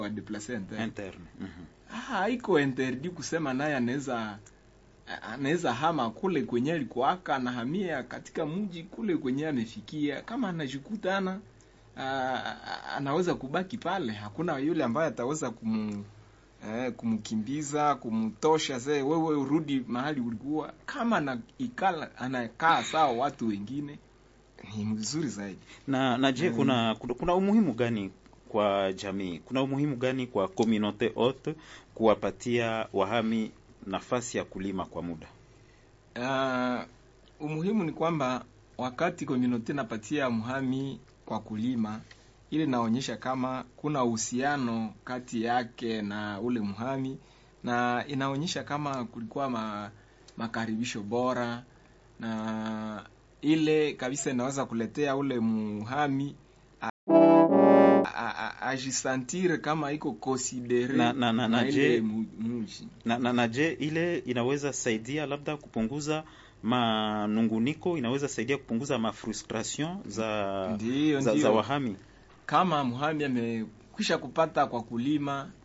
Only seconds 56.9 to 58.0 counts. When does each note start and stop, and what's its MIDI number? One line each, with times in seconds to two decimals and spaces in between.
57.08 57.42 52
57.08 57.42 55
57.08 57.42 62
57.08 57.42 64
57.49 58.02 46
57.49 58.02 55
57.49 58.02 56
57.49 58.02 61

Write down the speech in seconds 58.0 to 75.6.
ajisantire kama iko konsidere na, na, na, na, ile na, na, na je ile inaweza saidia labda kupunguza manunguniko inaweza saidia kupunguza mafrustration za, Ndiyo, za, ndiyo. za wahami kama muhami amekwisha kupata kwa kulima